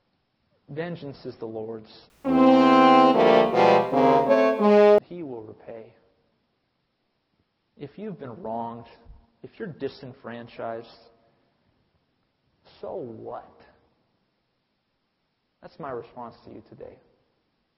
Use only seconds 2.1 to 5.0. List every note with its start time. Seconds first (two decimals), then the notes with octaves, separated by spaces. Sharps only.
2.26 E2 C4
3.14 D2 F3 G3 A3 A#3
3.53 B2 F3 G3 G#3 B3
3.92 D#2 C#3 A#3 C4
4.27 A3 C4 C#5
4.59 G#3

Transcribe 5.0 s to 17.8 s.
He will repay. If you've been wronged, if you're disenfranchised, so what? That's my response to you today.